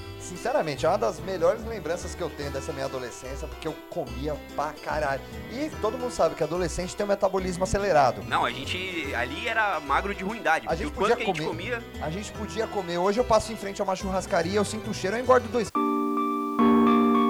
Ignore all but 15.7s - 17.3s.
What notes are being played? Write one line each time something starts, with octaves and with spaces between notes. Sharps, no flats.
A#3 D4 G4 D6
D6
A#3 D4 G4 C#6
D6
C#6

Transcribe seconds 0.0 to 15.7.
sinceramente, é uma das melhores lembranças que eu tenho dessa minha adolescência, porque eu comia pra caralho. E todo mundo sabe que adolescente tem um metabolismo acelerado. Não, a gente ali era magro de ruindade. A gente podia que a gente comer. comia. A gente podia comer. Hoje eu passo em frente a uma churrascaria, eu sinto o cheiro, eu engordo 2